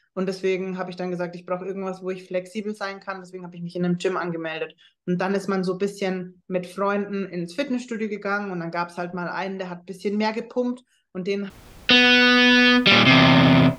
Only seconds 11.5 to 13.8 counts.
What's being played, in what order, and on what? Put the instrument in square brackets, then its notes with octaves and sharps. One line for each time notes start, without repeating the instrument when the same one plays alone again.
[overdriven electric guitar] B3
A#2 G3
E2 C3